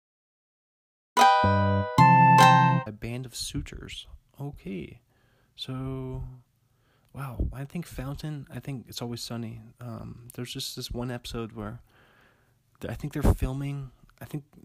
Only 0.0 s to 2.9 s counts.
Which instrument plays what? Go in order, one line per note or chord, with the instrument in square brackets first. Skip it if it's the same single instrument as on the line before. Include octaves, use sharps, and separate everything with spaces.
[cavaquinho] B4 D#5 G5
[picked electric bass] G2
[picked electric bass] C3 E3 F3 [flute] A5 [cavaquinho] C6
[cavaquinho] C5 G5 A#5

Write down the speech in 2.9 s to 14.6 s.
a band of suitors. Okay, so wow, I think Fountain. I think it's always sunny. Um, there's just this one episode where I think they're filming. I think